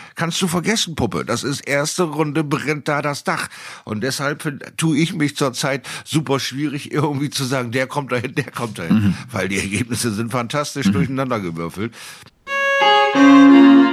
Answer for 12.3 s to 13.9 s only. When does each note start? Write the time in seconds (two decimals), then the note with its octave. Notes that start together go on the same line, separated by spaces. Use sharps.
12.48 C#5
12.81 G#4
13.15 C#3 C5
13.49 A#3 F4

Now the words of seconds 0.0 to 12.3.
Kannst du vergessen, Puppe. Das ist erste Runde, brennt da das Dach. Und deshalb tue ich mich zurzeit super schwierig, irgendwie zu sagen, der kommt dahin, der kommt dahin. Mhm. Weil die Ergebnisse sind fantastisch fantastisch mhm.